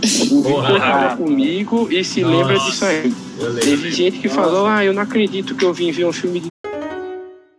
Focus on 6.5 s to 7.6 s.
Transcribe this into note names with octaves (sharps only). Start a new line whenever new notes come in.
G#4
D4
D#4
F#4